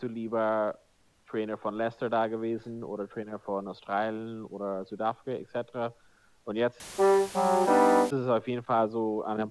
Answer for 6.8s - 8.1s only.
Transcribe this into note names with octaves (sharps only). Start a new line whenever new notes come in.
G3
F#3 G3
G3 B3 D4 D#4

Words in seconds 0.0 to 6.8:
du lieber Trainer von Leicester da gewesen oder Trainer von Australien oder Südafrika etc. Und jetzt